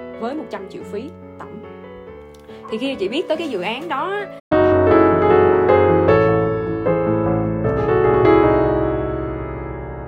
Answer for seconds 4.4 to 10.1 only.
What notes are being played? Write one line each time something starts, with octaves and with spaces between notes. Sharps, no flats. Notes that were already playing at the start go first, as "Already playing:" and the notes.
F#1 D#4 F#4
F#2
A4
F#2 E4 G#4
E3
G#4
F#1 F#4 A4
F#2
F#2 G#4 C5
E3
A1 A4 C#5
A1
A1
E3
E3 G#4 C5
A2
A1
A1
C2 A4
G#4
C2 F#4 A4
C2 G#4
F#4
C2 E4 G#4
C2 D#4 F#4
C2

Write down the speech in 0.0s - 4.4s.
với 100 triệu phí tổng. Thì khi chị biết tới cái dự án đó